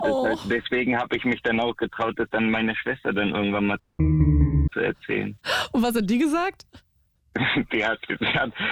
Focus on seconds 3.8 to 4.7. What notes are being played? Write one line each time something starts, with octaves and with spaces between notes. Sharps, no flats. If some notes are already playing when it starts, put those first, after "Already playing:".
D#2 D#3
D2 D3
C#2 C#3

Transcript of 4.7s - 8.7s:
zu erzählen. Und was hat die gesagt? Die hat gesagt,